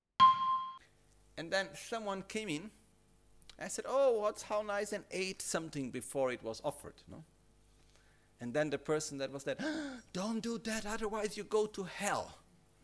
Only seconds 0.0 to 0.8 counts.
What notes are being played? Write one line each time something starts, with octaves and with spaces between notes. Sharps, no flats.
C6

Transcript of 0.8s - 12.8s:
And then someone came in. I said, Oh, what's how nice, and ate something before it was offered. No? And then the person that was there, don't do that, otherwise you go to hell.